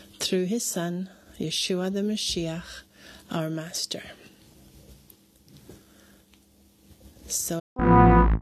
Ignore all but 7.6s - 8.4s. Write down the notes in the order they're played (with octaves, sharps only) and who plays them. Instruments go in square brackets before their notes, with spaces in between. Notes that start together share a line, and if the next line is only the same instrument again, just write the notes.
[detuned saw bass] A1 [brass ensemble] F3 B3